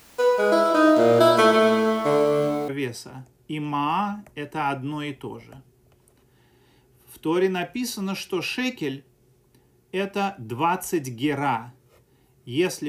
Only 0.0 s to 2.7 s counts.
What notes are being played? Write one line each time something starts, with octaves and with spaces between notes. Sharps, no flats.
B4
G#3
E4
D#4
A#2
E4
A3
A3
D3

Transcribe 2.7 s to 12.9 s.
веса, и Маа– это одно и то же. В Торе написано, что шекель– это 20 гера. Если